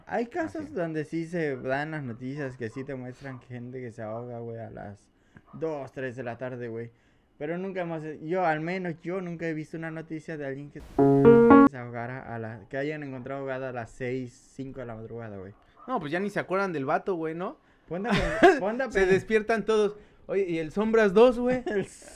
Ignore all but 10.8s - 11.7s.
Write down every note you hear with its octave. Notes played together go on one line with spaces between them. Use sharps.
C#3
A#3
C#4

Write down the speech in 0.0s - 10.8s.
Hay casos Así. donde sí se dan las noticias que sí te muestran gente que se ahoga, güey, a las 2, 3 de la tarde, güey. Pero nunca más, yo al menos yo nunca he visto una noticia de alguien que